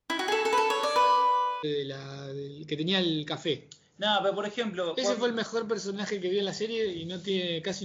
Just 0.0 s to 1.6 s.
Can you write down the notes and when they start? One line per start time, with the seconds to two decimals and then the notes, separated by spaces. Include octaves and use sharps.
0.10 E4
0.19 F#4
0.28 G#4
0.32 A4
0.45 A4
0.53 B4
0.57 A4
0.70 C#5
0.83 D5
0.96 B4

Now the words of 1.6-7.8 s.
de la, del que tenía el café. No, pero por ejemplo. Ese cuando- fue el mejor personaje que vi en la serie y no tiene, casi